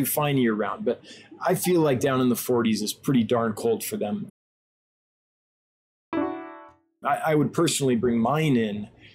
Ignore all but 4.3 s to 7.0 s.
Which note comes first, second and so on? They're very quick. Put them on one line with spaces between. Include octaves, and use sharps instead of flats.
E4 D4 F#4